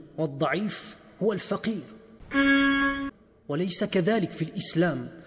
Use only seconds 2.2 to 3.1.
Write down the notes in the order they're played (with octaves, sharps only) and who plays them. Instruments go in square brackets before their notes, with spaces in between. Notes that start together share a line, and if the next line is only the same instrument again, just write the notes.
[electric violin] C#4 G#6